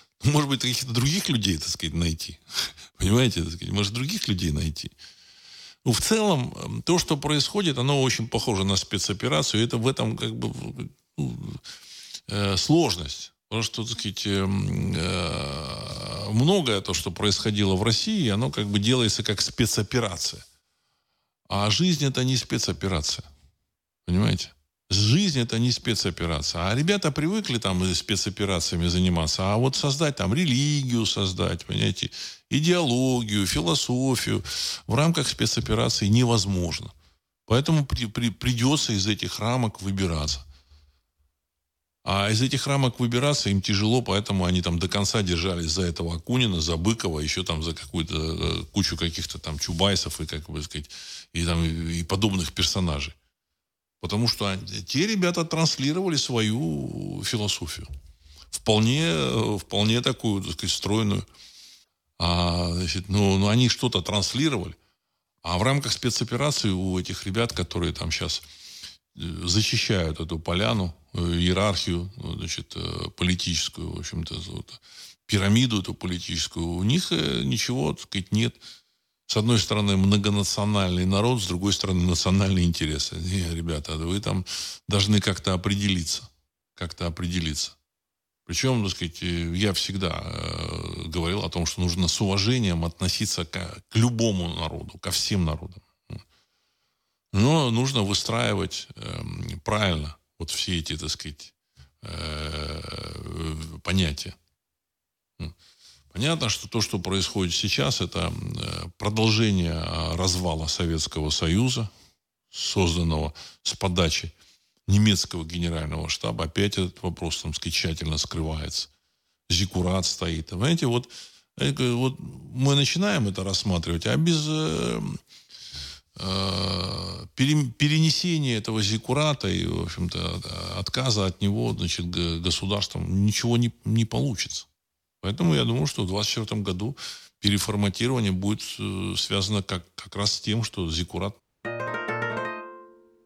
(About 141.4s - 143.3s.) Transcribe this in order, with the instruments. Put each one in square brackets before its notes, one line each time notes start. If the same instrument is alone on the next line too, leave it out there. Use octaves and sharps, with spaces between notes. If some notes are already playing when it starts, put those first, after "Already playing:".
[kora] A#2 D#5
C5
A3 D#4
A#4
A#2 A4
A#4
A3 D#4
C5
D#5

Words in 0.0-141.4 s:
Может быть, каких-то других людей, так сказать, найти. Понимаете, так сказать, может, других людей найти. Ну, в целом, то, что происходит, оно очень похоже на спецоперацию. Это в этом как бы ну, э, сложность. Потому что, так сказать, э, э, многое то, что происходило в России, оно как бы делается как спецоперация. А жизнь это не спецоперация. Понимаете? Жизнь это не спецоперация. А ребята привыкли там спецоперациями заниматься. А вот создать там религию создать, понимаете, идеологию, философию в рамках спецоперации невозможно. Поэтому при, при, придется из этих рамок выбираться. А из этих рамок выбираться им тяжело, поэтому они там до конца держались за этого Акунина, за Быкова, еще там за какую-то э, кучу каких-то там Чубайсов и, как бы сказать, и, там, и подобных персонажей. Потому что те ребята транслировали свою философию. Вполне, вполне такую, так сказать, стройную. А, значит, ну, ну, они что-то транслировали. А в рамках спецоперации у этих ребят, которые там сейчас э, защищают эту поляну, Э, иерархию, ну, значит, э, политическую, в общем-то, вот, пирамиду эту политическую, у них э, ничего, так сказать, нет. С одной стороны, многонациональный народ, с другой стороны, национальные интересы. Не, ребята, вы там должны как-то определиться. Как-то определиться. Причем, так сказать, я всегда э, говорил о том, что нужно с уважением относиться к, к любому народу, ко всем народам. Но нужно выстраивать э, правильно вот все эти, так сказать, э, понятия. Понятно, что то, что происходит сейчас, это э, продолжение развала Советского Союза, созданного с подачи немецкого генерального штаба. Опять этот вопрос, там, сказать, скрывается. Зикурат стоит. Понимаете, вот, э, вот мы начинаем это рассматривать, а без э, э, перенесения этого зикурата и, в общем-то, отказа от него, значит, государством ничего не, не получится. Поэтому я думаю, что в 2024 году переформатирование будет э, связано как, как раз с тем, что зикурат